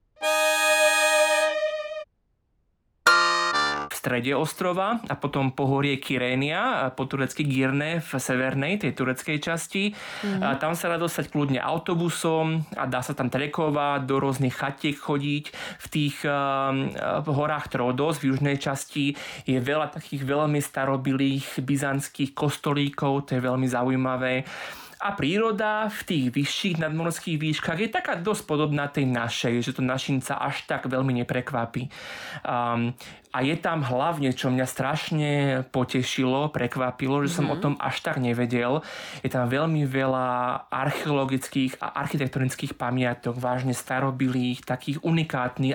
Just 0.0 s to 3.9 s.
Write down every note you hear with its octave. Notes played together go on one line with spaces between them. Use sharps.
D#4 D#5 G#5
F3 D#5 D6 F6
D2 D5 D6